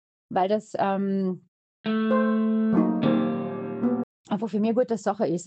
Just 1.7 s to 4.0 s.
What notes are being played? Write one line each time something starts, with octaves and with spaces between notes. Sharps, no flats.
A3
C5
F#3 A#3 D#4
A#2 D#3 G3 A#3 C4
A#3 B3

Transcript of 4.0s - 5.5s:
einfach für mich eine gute Sache ist.